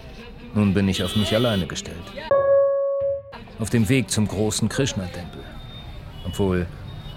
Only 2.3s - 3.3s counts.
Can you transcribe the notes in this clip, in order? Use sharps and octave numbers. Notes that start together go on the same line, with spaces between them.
C#5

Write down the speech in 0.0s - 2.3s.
Nun bin ich auf mich alleine gestellt,